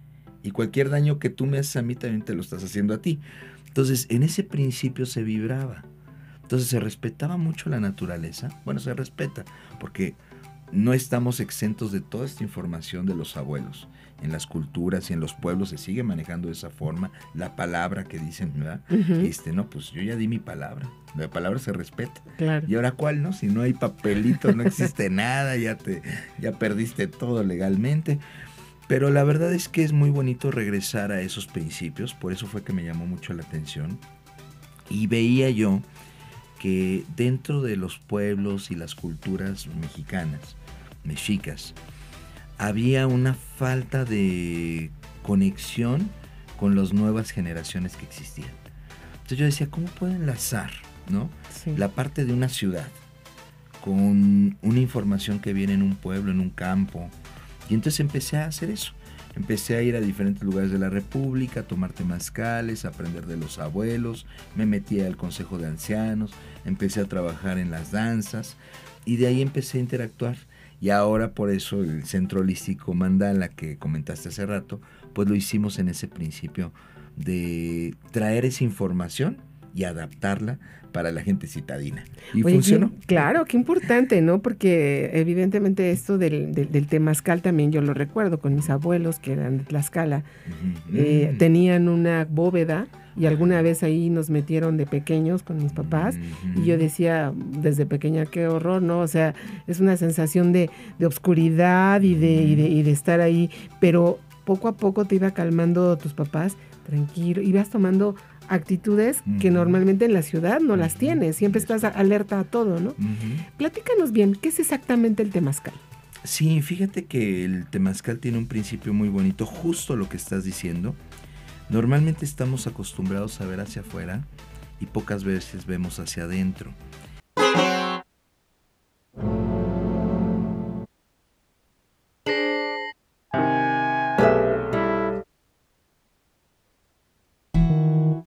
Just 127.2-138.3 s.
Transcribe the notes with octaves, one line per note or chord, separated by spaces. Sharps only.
C4 G#4 B4
F#3 C4 F#4
A#1 G#2 C3 F3 F#3 A3
D4 G#4 C5 A#6 C7 F#7
C3 D#3 G#5
B1 A3 G4 G#4 B4 E5
G3 E4
E1 E3 E4 F#4
D#3